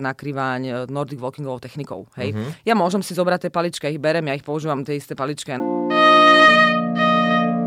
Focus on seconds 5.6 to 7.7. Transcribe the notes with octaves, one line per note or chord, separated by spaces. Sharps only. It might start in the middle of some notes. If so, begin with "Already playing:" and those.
Already playing: F3 A#3 D4
D#5
D3 F3 A#3
D#5